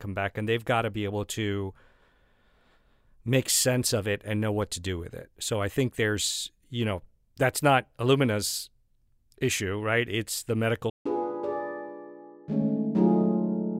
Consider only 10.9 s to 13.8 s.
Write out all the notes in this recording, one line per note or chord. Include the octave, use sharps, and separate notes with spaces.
D4 F4 G#4 B4
G#4 D5
D#3 G#3 A3 C#4
F#3 A3 D#4 F4 G#4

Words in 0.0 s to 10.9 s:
come back and they've got to be able to make sense of it and know what to do with it. So I think there's, you know, that's not Illumina's issue, right? It's the medical